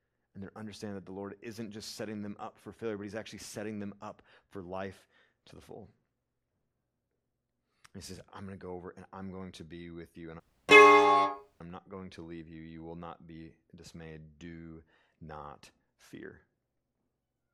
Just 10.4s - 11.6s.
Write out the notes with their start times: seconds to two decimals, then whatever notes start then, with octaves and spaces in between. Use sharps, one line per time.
10.69 G2 G#4